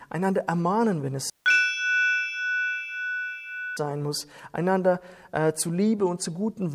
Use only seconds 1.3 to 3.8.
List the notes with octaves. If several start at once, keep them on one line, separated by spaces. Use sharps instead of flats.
F#6 D7 E7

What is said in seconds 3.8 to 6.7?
sein muss, einander äh, zu Liebe und zu guten